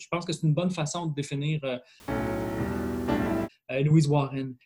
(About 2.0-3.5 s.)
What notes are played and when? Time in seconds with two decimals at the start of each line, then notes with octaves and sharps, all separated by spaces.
2.08 B1 A2 F#3 C#4
2.58 E2 B2 G3
3.08 B1 A2 G3 D4
3.26 E4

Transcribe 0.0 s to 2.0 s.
Je pense que c'est une bonne façon de définir euh,